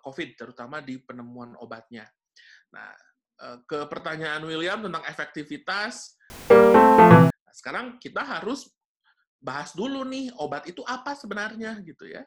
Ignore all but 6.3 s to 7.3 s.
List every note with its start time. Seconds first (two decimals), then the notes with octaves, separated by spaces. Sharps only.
6.50 G3 A#3
6.74 A3 C4
6.98 F3 A3
7.11 C3 E3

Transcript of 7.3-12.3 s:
nah sekarang kita harus bahas dulu nih obat itu apa sebenarnya gitu ya,